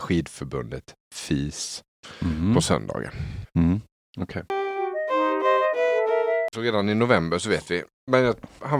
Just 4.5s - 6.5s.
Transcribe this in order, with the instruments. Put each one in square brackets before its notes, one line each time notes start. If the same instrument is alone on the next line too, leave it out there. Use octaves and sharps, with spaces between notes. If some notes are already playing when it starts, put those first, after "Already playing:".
Already playing: [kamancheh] G4
[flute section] G5
F#4
D#5
[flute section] D#4 [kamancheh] C5
[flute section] G4
[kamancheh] C5 [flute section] D#5
[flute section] D#5
[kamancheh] B4 [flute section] E5
[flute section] A4
[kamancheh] A#4 [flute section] E5
[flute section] E5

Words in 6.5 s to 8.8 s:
Så redan i november så vet vi. Men han